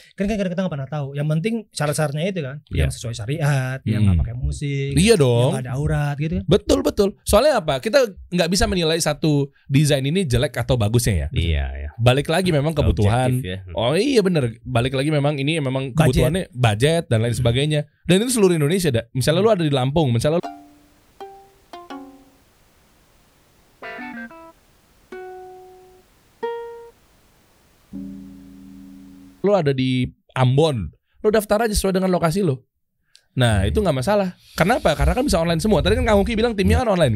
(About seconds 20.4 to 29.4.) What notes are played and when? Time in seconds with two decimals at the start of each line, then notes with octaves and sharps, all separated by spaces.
20.43 D4 F5 G5
21.20 G4
21.73 F4
21.90 C4 C#4 F#4
23.82 G4 A4 B4 E5 F5
23.98 B3 D4 F#5 A5
24.14 A#3 C5
24.31 E4
25.12 F#4
26.43 A#4
27.92 A1 G3 C#4